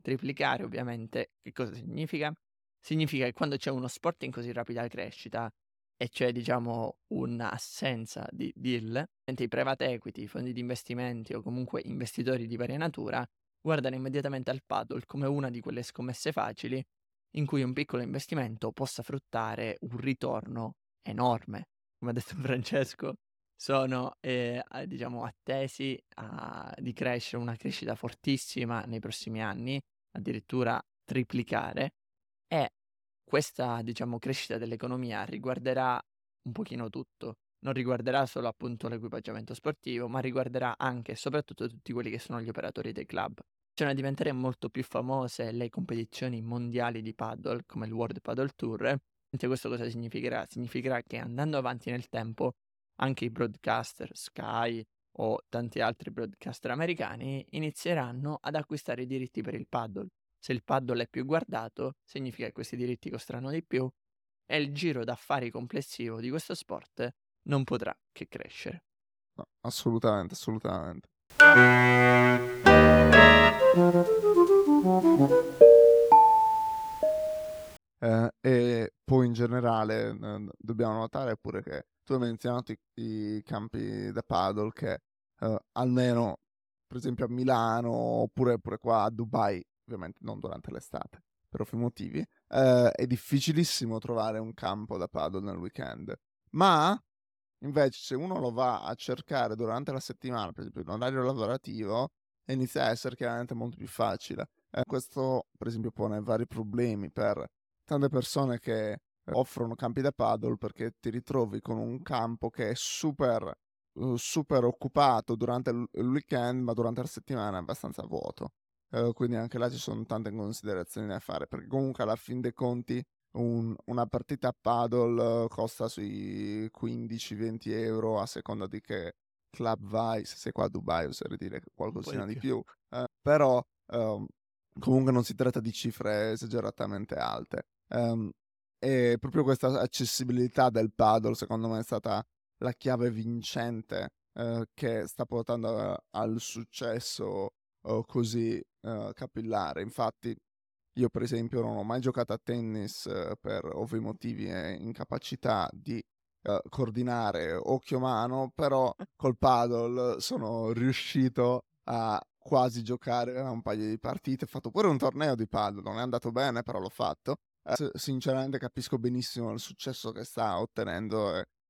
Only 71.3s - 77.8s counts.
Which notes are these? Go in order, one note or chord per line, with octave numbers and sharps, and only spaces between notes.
D#3 D4 F#6
B2
D#2 G4 B4 D#5
G#3 C#5 D5 E5 A#5
C5
F3
F3
A4
G#4
F4
G4
D4
F#3
E4
C#3
B4
A#4 D5
A5
D#5